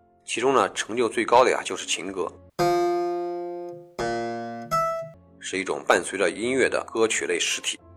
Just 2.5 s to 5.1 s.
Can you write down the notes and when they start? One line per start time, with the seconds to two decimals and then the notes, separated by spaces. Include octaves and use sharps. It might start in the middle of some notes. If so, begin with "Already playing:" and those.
2.59 F3
3.99 A#2
4.72 E5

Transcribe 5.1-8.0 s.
是一种伴随着音乐的歌曲类诗体。